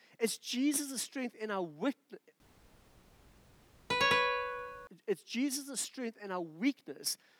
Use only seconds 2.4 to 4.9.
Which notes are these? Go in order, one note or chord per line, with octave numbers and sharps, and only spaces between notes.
B4
C#5
B4